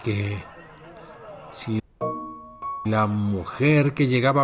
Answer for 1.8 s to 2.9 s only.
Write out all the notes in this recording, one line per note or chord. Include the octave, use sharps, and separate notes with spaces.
B1 B2 A#3 D#4 C#6
C#6